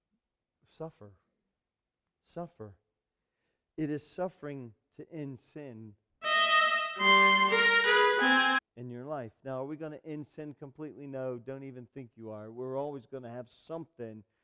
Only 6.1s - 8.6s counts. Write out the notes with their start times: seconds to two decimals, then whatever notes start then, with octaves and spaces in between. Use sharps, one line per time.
6.25 D#5 E5
6.98 G3 C6
7.50 A#4
7.85 G#4 B4
8.19 C4 G#5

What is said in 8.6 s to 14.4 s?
in your life. Now, are we going to end sin completely? No, don't even think you are. We're always going to have something